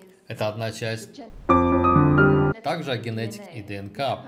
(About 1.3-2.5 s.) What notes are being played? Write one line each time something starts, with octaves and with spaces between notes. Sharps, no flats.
F2 D6
F2
D#6
D3
G3 F6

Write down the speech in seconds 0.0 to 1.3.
Это одна часть.